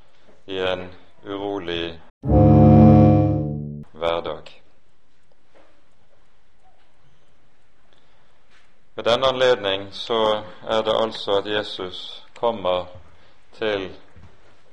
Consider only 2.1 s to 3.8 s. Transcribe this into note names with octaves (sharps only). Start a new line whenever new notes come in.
D2 G#2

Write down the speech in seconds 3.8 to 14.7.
hverdag. Ved denne anledning så er det altså at Jesus kommer til